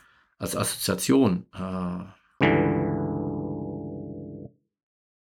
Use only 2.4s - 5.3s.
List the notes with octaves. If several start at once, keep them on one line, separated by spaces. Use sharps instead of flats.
C#2 G2 D3 E3